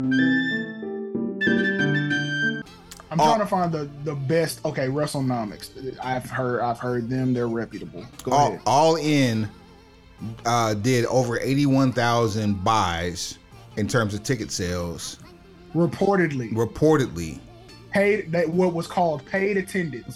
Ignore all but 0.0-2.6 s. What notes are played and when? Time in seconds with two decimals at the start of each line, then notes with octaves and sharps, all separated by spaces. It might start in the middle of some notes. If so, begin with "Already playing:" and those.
Already playing: C3
0.11 G6
0.19 E3 A6
0.51 A3
0.82 G4
1.15 G3
1.41 A6
1.47 G3 G6
1.57 G6
1.63 A6
1.79 D3 G6
1.94 A6
2.10 D3 G6
2.42 A3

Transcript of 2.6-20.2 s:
I'm Oh. trying to find the the best. Okay, WrestleNomics. I've heard I've heard them. They're reputable. Go All, ahead. all in uh, did over 81,000 buys in terms of ticket sales, Reportedly, reportedly. paid that what was called paid attendance.